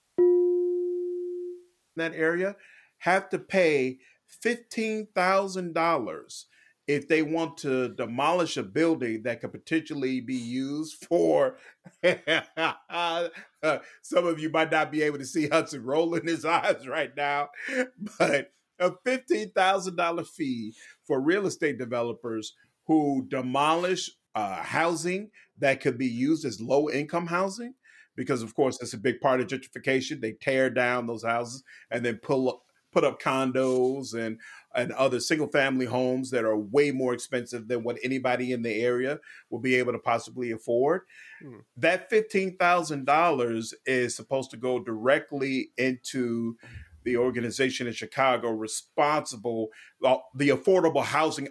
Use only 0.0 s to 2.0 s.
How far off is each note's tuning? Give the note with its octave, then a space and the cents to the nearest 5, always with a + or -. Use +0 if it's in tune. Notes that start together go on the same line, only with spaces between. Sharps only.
F4 +30